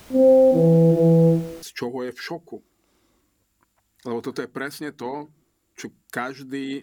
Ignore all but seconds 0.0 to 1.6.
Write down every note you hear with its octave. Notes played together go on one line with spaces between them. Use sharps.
C4
E3
E3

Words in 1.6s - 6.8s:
z čoho je v šoku? Lebo toto je presne to, čo každý